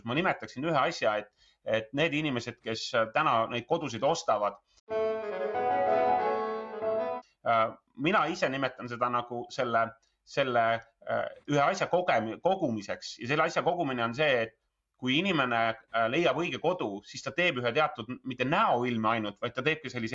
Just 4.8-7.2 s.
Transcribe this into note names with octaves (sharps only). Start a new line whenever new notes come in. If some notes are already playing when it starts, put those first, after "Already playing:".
A3 E5
G#3
F#3
G#3
B3 F#5
C#4 F#5
G#3 B3 E5
F#5
G#5
F#3 A3
G#3
A3 E5
B3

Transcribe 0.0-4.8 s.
ma nimetaksin ühe asja, et, et need inimesed, kes täna neid kodusid ostavad,